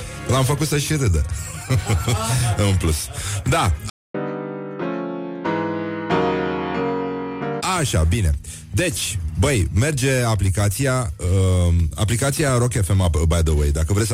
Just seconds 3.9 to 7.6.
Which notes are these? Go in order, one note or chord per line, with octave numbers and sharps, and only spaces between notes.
D3 G3 B3 D#4
F3 A3 C#4
G#2 E3 G#3
D#2 C#3 F#3 A#3 D#4
C#3 F#3 A#3
D3 G3 A#3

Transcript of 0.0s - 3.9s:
L-am făcut să și râdă. în plus. Da,